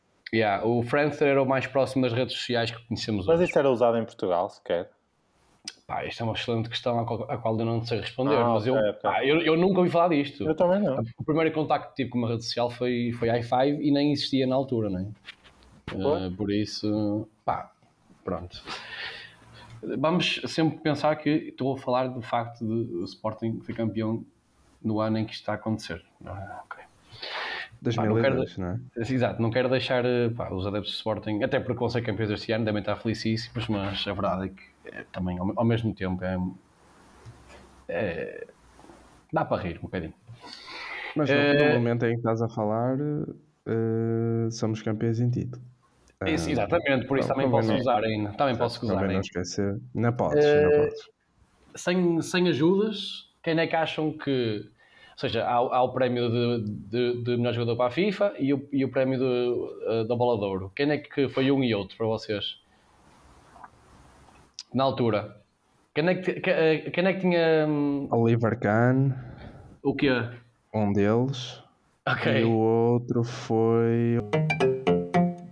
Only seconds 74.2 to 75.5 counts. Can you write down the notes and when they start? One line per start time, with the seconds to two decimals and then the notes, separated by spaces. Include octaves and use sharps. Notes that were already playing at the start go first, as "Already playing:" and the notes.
Already playing: G#2
74.33 D#3
74.50 G5
74.61 C3 G#5
74.87 F2
75.14 F3